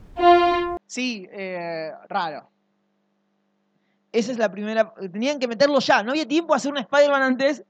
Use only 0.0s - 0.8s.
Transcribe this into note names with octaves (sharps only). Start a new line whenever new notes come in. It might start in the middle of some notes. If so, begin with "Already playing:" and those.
F4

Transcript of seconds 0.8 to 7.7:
Sí, eh, raro. Esa es la primera. Tenían que meterlo ya. No había tiempo a hacer un Spider-Man antes.